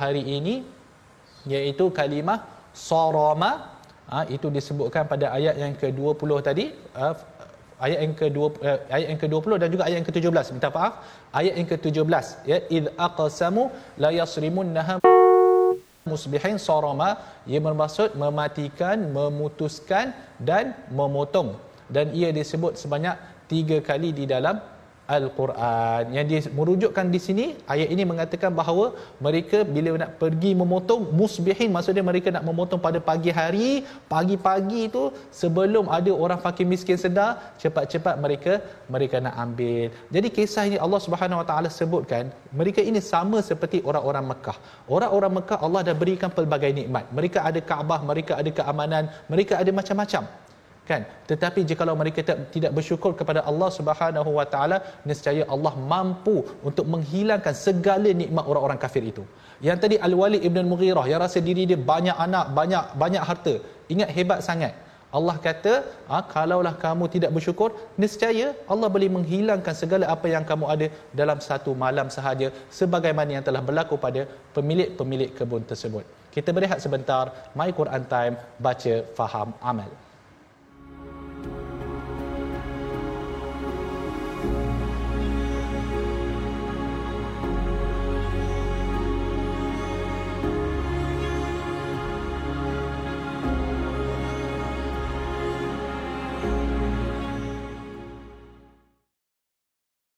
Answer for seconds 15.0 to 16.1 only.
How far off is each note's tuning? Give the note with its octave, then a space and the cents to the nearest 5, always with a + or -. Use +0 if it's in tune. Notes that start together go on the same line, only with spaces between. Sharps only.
F#4 -10 A#4 -35